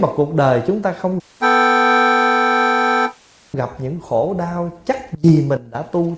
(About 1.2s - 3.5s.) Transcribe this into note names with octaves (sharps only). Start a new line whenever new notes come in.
B3 A4 G5